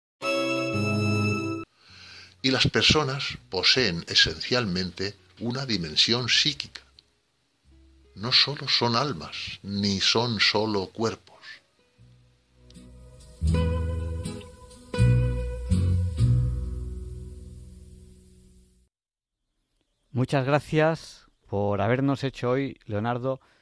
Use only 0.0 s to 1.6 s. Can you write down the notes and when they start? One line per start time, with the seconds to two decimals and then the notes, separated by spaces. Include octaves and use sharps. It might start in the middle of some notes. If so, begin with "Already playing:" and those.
0.22 C3 E4 C#5 E6
0.73 G#2 E6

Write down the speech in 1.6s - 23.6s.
Y las personas poseen esencialmente una dimensión psíquica no solo son almas, ni son solo cuerpos. Muchas gracias por habernos hecho hoy, Leonardo,